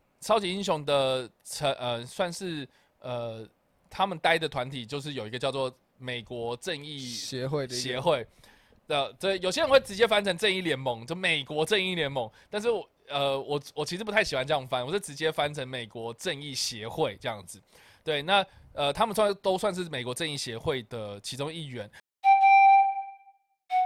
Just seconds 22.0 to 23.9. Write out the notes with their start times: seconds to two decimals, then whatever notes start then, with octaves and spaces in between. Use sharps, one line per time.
22.23 G5
22.40 G5
23.70 F#5